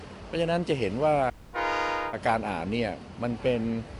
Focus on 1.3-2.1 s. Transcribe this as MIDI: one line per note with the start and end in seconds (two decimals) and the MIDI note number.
1.55 2.10 63
1.55 2.10 65
1.55 2.10 68
1.55 2.10 70
1.55 2.10 71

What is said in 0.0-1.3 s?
ราะฉะนั้นจะเห็นว่า